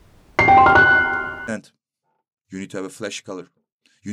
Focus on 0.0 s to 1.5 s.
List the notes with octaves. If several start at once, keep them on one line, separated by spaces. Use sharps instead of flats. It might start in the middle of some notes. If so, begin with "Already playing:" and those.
C7
G5
C6
F6
F#6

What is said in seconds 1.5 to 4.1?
and you need to have a flashy color. You